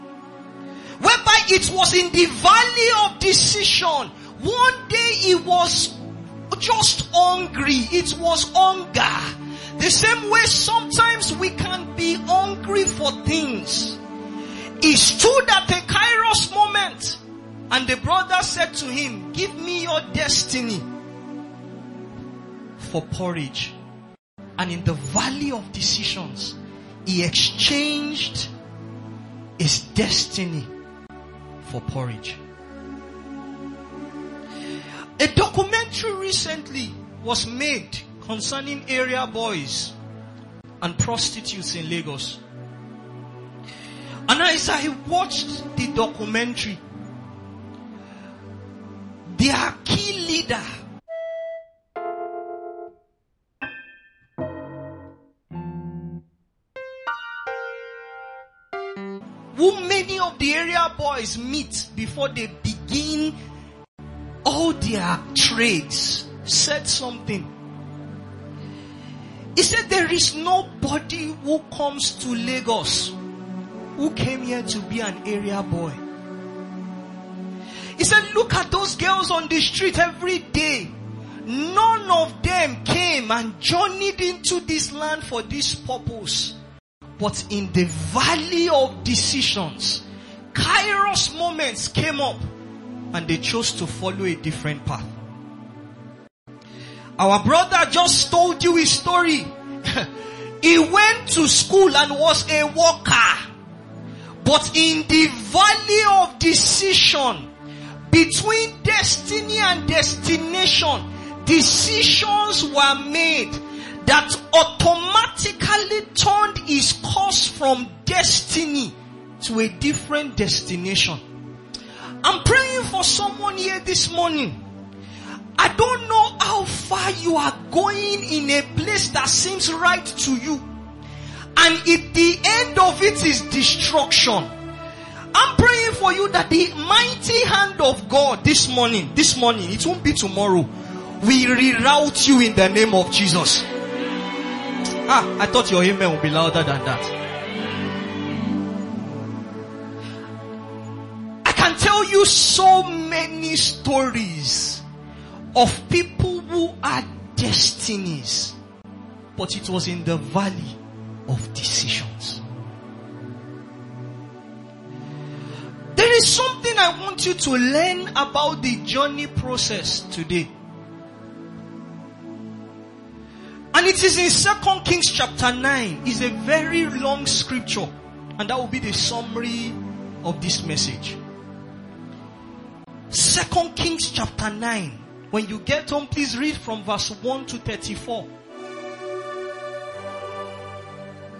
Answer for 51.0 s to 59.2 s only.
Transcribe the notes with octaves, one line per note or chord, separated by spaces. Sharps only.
E5
F4 G#4 A4 E5 F5
G6 A6 D#7 E7
F#1 D#5
E2 F3 A5
C5
A#5 D6 F6 F#6
A#4 C5 G5
G4 F5
G3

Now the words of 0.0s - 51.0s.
Whereby it was in the valley of decision. One day he was just hungry. It was hunger. The same way sometimes we can be hungry for things. He stood at a kairos moment and the brother said to him, give me your destiny for porridge. And in the valley of decisions, he exchanged his destiny for porridge. A documentary recently was made concerning area boys and prostitutes in Lagos. And as I watched the documentary, their key leader,